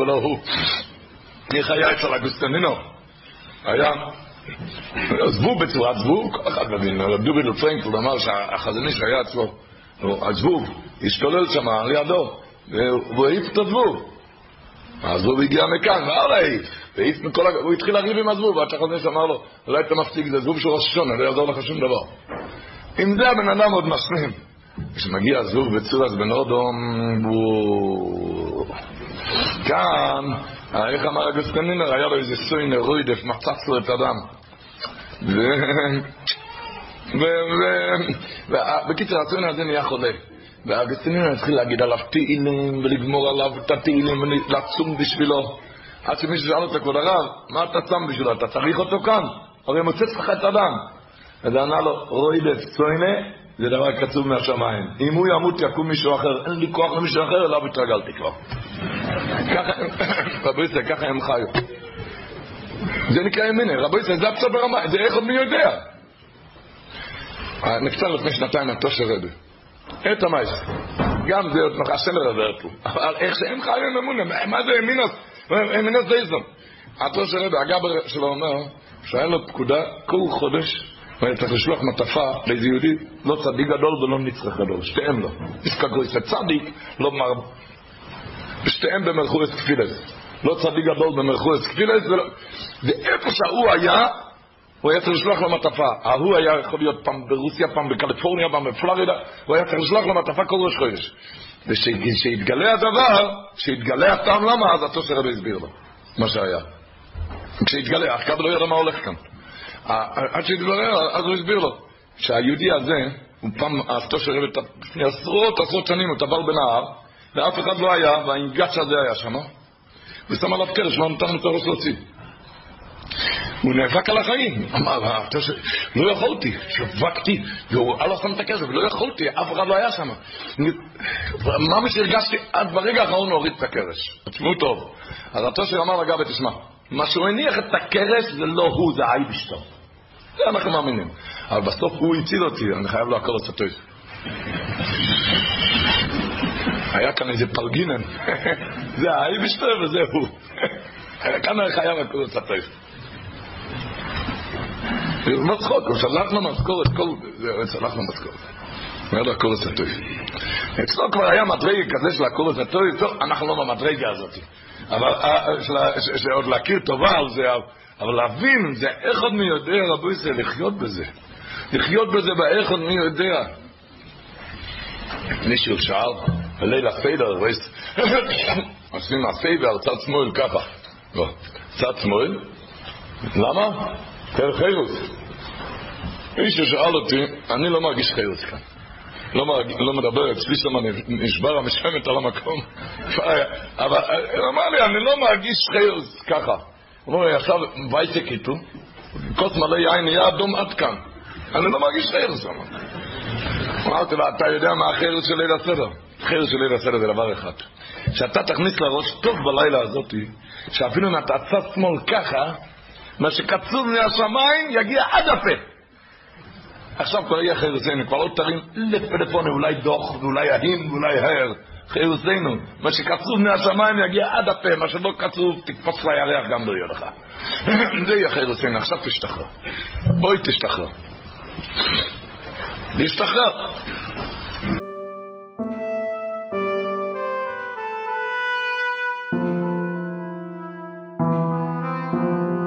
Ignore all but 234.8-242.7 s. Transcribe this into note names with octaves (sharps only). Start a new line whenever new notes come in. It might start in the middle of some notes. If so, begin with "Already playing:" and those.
Already playing: G3 D5
A3 E5
G3 D5
D5
C5
B4
A4
B4
F3 A4
B4
E4
E3
B3
C4
F3 B3
G3